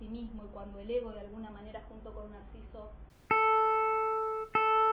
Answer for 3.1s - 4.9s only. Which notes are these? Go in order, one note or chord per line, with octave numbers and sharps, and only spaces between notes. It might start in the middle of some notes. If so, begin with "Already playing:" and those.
A4
A4